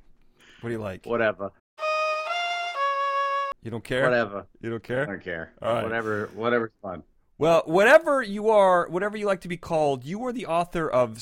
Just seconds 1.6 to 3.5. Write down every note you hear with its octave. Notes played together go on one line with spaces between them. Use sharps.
D#5
F5
C#5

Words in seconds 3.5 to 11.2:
You don't care. Whatever. You don't care. I don't care. All right. Whatever. Whatever's fun. Well, whatever you are, whatever you like to be called, you are the author of